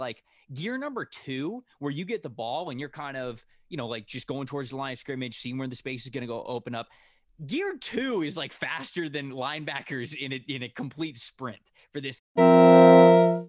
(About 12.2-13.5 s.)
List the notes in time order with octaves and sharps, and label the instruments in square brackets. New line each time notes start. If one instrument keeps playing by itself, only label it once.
[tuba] F3 [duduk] C4 [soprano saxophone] A#4 [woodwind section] E5